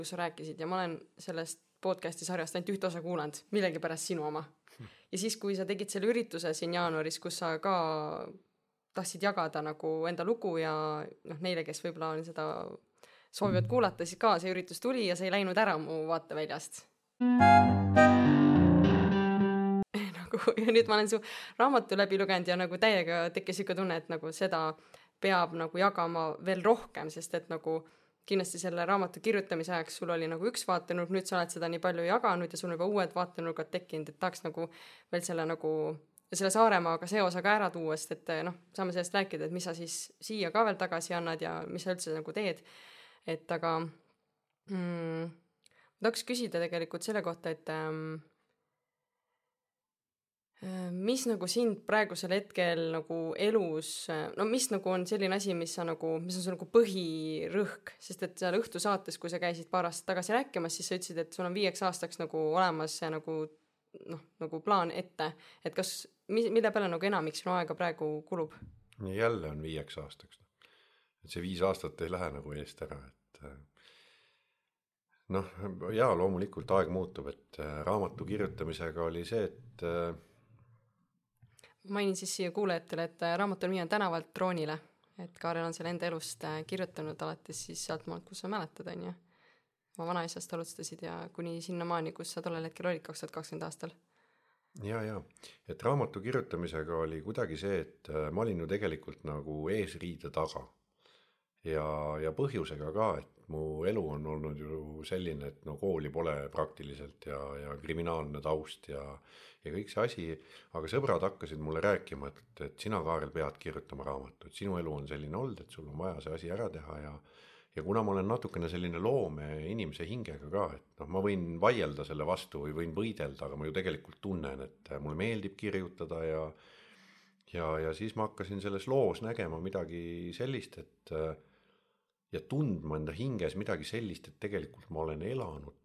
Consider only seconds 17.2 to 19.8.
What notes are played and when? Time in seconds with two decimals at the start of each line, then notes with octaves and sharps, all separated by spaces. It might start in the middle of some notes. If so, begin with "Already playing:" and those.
Already playing: B3
17.40 G2 F5 G#5
17.68 G2
17.96 B3 D#5 G5
18.25 D3
18.55 F2
18.84 G3
19.12 G3
19.40 G3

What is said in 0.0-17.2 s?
kus sa rääkisid ja ma olen sellest podcast'i sarjast ainult ühte osa kuulanud, millegipärast sinu oma. Ja siis, kui sa tegid selle ürituse siin jaanuaris, kus sa ka tahtsid jagada nagu enda lugu ja noh, neile, kes võib-olla on seda soovivad kuulata, siis ka see üritus tuli ja see ei läinud ära mu vaateväljast.